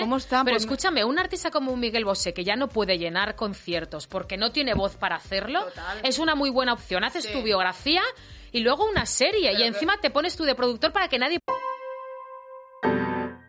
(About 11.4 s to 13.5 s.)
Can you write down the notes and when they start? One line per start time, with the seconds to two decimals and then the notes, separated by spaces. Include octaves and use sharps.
11.48 C5 B5 C6
12.83 F2 B2 G3 A4 G6 A#6